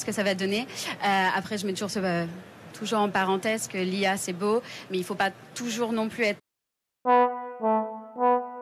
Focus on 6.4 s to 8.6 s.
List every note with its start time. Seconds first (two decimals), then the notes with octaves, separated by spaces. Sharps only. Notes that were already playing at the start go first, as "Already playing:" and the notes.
7.06 B3
7.62 A3
8.19 B3